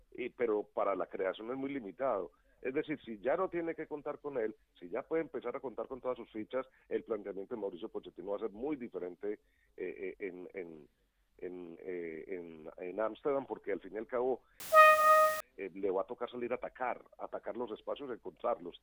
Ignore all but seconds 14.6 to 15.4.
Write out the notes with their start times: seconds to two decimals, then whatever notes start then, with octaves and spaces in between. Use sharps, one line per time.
14.73 D#5
15.01 D#5